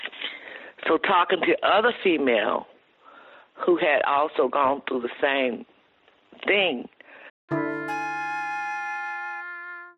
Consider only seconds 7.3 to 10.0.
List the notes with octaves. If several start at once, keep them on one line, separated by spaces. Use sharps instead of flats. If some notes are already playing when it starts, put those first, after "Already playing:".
D3 E4 F4
G#5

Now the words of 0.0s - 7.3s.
So talking to other female who had also gone through the same thing